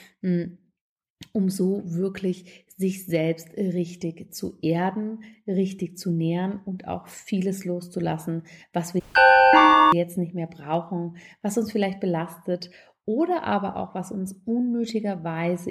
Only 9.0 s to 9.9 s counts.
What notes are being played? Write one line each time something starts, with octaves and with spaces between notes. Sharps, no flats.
C5 G5 A5 F#6 G6
D#4 A#5 C#6 D6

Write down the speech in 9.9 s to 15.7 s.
jetzt nicht mehr brauchen, was uns vielleicht belastet oder aber auch was uns unnötigerweise